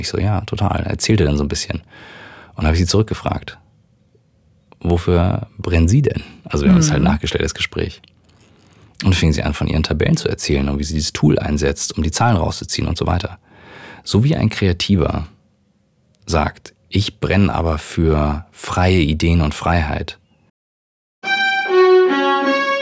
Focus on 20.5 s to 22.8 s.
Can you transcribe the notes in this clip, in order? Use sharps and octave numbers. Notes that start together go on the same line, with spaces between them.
G5
F#4
C#4
C#5